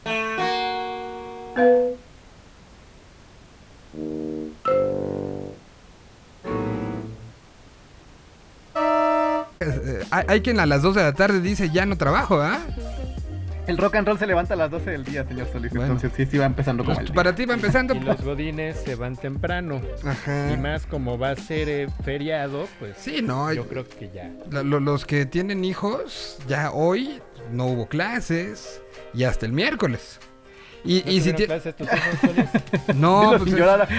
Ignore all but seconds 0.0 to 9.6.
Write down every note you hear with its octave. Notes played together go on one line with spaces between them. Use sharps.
A3
A#3 F#4
B3 B4 F5
D#2
G1 C5 E6
A#1 D#2 A2 E3 F#3 B3 A4 C#6
D#4 D5 E5